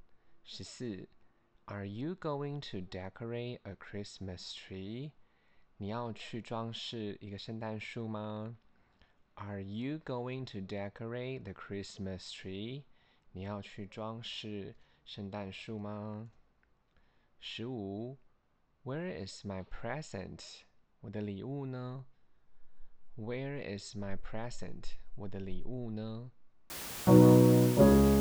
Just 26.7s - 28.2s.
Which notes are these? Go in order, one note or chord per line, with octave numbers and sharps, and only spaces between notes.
B2 F#3 B3 D#4
C#2 C#3 G#3 C#4 G#4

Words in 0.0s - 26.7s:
十四，Are you going to decorate a Christmas tree？你要去装饰一个圣诞树吗？Are you going to decorate the Christmas tree？你要去装饰圣诞树吗？十五，Where is my present？我的礼物呢？Where is my present？我的礼物呢